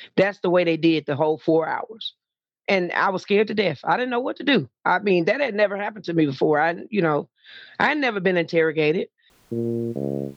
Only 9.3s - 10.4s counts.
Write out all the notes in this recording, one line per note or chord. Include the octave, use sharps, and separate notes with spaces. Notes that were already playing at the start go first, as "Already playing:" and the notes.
A#2
C#2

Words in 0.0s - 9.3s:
That's the way they did the whole four hours. And I was scared to death. I didn't know what to do. I mean, that had never happened to me before. I, you know, I had never been interrogated.